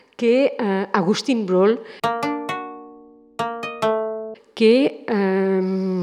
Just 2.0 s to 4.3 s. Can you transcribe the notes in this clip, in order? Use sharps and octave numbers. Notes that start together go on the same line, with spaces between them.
A#3
D4
F#4
A#3
D#5
A3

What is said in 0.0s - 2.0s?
que eh, Agustín Broll,